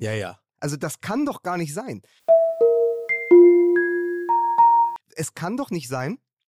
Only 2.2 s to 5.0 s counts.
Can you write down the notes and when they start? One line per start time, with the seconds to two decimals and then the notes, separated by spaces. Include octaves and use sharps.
2.29 E5
2.61 A#4
3.09 C7
3.31 F4
3.76 G#6
4.29 A#5
4.58 A#5